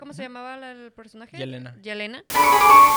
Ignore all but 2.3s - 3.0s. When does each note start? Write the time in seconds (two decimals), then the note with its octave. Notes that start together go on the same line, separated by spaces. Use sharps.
2.34 D4 B5
2.43 C#6
2.52 G#4 B5
2.61 D6
2.69 D4 C#6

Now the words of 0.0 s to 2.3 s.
¿Cómo se llamaba la- el personaje? Yelena. Yelena.